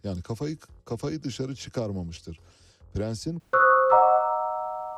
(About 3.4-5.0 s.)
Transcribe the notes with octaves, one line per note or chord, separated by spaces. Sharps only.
C5 C#6 D#6 E6 F#6
D#5 F#5 A#5 D6 E6